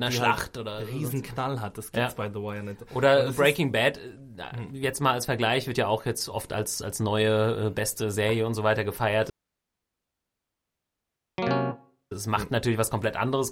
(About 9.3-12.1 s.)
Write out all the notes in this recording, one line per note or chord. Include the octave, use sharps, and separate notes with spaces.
C3 F#3 A#3 C#4